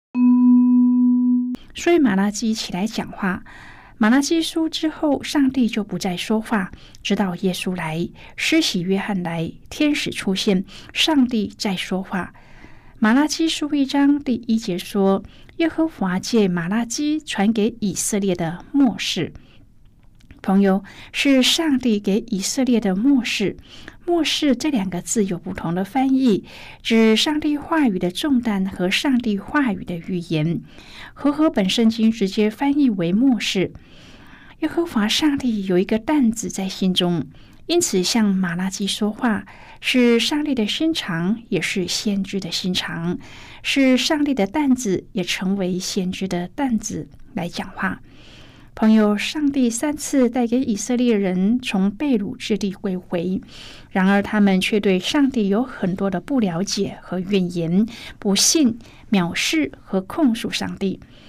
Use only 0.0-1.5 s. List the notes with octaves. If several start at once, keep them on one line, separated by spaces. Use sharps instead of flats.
B3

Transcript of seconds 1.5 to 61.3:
所以马拉基起来讲话。马拉基书之后，上帝就不再说话，直到耶稣来，施洗约翰来，天使出现，上帝在说话。马拉基书一章第一节说：“耶和华借马拉基传给以色列的末世。”朋友是上帝给以色列的末世。末世这两个字有不同的翻译，指上帝话语的重担和上帝话语的预言。和合本圣经直接翻译为末世。耶和华上帝有一个担子在心中，因此向马拉基说话，是上帝的心肠，也是先知的心肠，是上帝的担子，也成为先知的担子来讲话。朋友，上帝三次带给以色列人从被掳之地归回，然而他们却对上帝有很多的不了解和怨言、不信、藐视和控诉上帝。